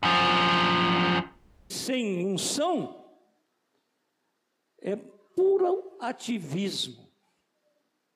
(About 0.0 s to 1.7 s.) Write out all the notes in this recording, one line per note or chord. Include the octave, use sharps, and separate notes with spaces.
F#2 F3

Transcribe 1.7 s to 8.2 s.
sem unção, é puro ativismo.